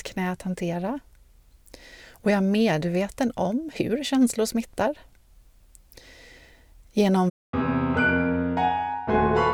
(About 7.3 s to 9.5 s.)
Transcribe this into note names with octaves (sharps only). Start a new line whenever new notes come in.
E2 C3
F2 A#4 F#6 D7
F#5 G#5 A#5
D#1 A3 F#4 C5 G#5
A4 B4 F5 B5 C#6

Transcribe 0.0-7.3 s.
knä att hantera. Och jag är medveten om hur känslor smittar. Genom